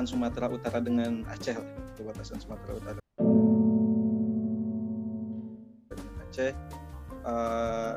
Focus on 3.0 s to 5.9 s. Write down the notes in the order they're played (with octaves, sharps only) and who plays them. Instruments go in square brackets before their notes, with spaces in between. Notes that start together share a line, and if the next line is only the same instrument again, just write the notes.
[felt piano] G1 A#2 F#3 A3 D5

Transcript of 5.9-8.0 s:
dengan Aceh eh,